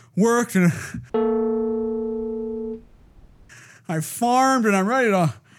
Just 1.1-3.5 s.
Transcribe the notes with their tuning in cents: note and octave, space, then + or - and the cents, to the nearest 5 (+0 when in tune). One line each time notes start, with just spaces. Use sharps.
A#3 +0 A4 -10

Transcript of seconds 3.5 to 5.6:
I farmed and I'm ready to